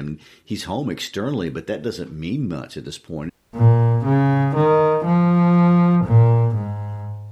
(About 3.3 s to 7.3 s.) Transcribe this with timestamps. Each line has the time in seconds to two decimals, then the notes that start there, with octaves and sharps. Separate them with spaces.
3.55 A#2
4.05 C#3
4.55 D#3
5.05 F3
6.05 A#2
6.54 G#2